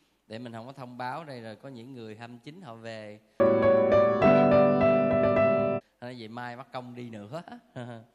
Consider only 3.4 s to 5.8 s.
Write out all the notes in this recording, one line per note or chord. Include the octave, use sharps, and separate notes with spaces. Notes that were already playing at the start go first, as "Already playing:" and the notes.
Already playing: A2 G3 B3 E4 F#4 C#5 D5
C#5
D5
D3 G3 B3 E5
D5
E5
E5
D5
E5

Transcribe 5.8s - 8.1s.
Nói vậy mai bắt công đi nữa.